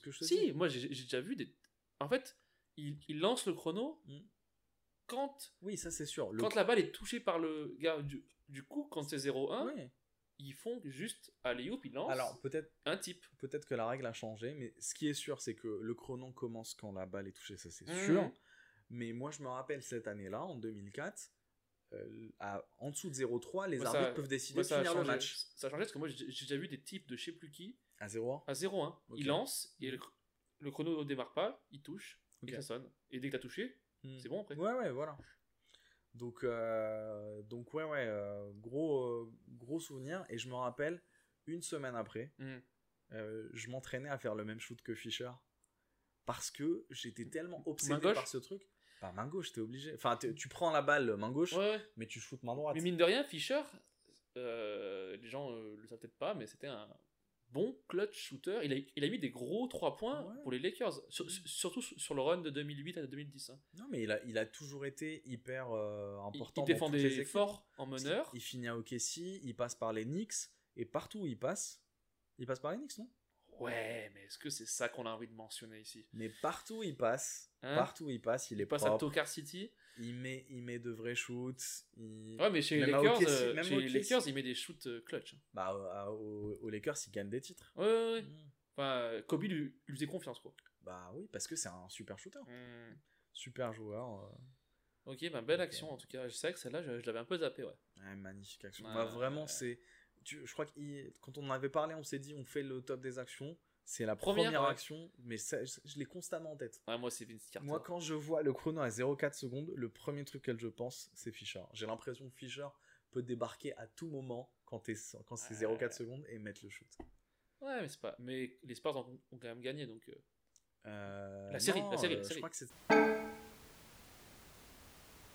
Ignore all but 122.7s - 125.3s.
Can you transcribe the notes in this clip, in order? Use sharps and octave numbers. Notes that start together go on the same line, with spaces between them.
A3 D4 A4 G#5 G6 C#7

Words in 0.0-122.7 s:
que je te dis. Si, moi, j'ai déjà vu des. En fait, il, il lance le chrono Mm. quand, Oui, ça c'est sûr. Le... quand la balle est touchée par le gars. Du, du coup, quand c'est 0-1, Ouais. ils font juste alley-oop, ils lancent Alors peut-être un type. peut-être que la règle a changé, mais ce qui est sûr, c'est que le chrono commence quand la balle est touchée, ça c'est Mhm. sûr. Mais moi, je me rappelle cette année-là, en 2004, euh, à, en dessous de 0-3, les Moi, ça- arbitres peuvent décider Moi, de finir le match. Ça a changé parce que moi, j'ai déjà vu des types de je sais plus qui À 0 à 0-1. Ok. Il lance, et le, le chrono ne démarre pas, il touche, Ok. et ça sonne. Et dès que t'as touché, Hmm. c'est bon après. Ouais, ouais, voilà. Donc, euh, donc ouais, ouais, euh, gros, euh, gros souvenir. Et je me rappelle, une semaine après, Hmm. euh, je m'entraînais à faire le même shoot que Fischer. Parce que j'étais tellement obsédé par ce truc. Bah, main gauche, t'es obligé. Enfin, tu prends la balle main gauche, Ouais, mais tu shootes main droite. Mais mine de rien, Fischer, euh, les gens euh, le savent peut-être pas, mais c'était un bon clutch shooter. Il a, il a mis des gros 3 points Ouais. pour les Lakers, Sur- surtout sur le run de 2008 à 2010. hein. Non, mais il a, il a toujours été hyper euh, important. il défendait fort en meneur. Il finit à OKC, il passe par les Knicks, et partout où il passe, il passe par les Knicks, non? Ouais, mais est-ce que c'est ça qu'on a envie de mentionner ici? Mais partout où il passe, Hein? partout où il passe, il est Il passe à. Tokar City. Il met, il met de vrais shoots. Il... Ouais, mais chez les Lakers, euh, chez les. Lakers, il met des shoots euh, clutch. hein. Bah, aux, aux Lakers, il gagne des titres. Ouais, ouais, ouais. Mm. Enfin, Kobe lui, lui faisait confiance, quoi. Bah oui, parce que c'est un super shooter. Mm. Super joueur. euh, Ok, bah, belle action en tout cas. Je sais que celle-là, je, je l'avais un peu zappé, ouais. ouais, magnifique action. Bah, vraiment, c'est. Tu- Je crois que quand on en avait parlé, on s'est dit on fait le top des actions. C'est la Première, première, ouais. action, mais ça, je, je l'ai constamment en tête. Ouais, moi, c'est Vince Carter. Moi, quand je vois le chrono à 0,4 secondes, le premier truc que je pense, c'est Fischer. J'ai l'impression que Fischer peut débarquer à tout moment quand, c'est Ouais. 0,4 secondes et mettre le shoot. Ouais, mais c'est pas. Mais les Spurs ont, ont quand même gagné, donc. euh. Euh, La série, non, la série, euh, Je crois que cette